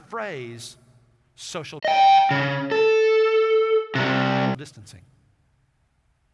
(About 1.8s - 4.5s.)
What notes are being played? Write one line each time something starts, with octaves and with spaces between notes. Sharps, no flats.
D#5 G5
C#3
A4
C3 G3